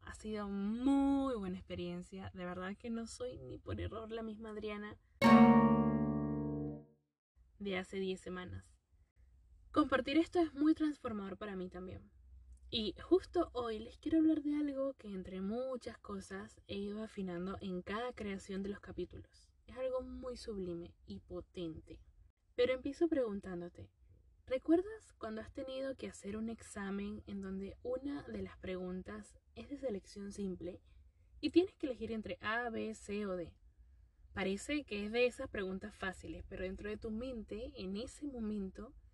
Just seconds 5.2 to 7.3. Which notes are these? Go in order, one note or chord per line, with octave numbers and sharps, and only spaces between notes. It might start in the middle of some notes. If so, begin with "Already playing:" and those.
D2 A#3 C#5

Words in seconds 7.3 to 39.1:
de hace 10 semanas. Compartir esto es muy transformador para mí también. Y justo hoy les quiero hablar de algo que entre muchas cosas he ido afinando en cada creación de los capítulos. Es algo muy sublime y potente. Pero empiezo preguntándote, ¿Recuerdas cuando has tenido que hacer un examen en donde una de las preguntas es de selección simple y tienes que elegir entre A, B, C o D? Parece que es de esas preguntas fáciles, pero dentro de tu mente, en ese momento,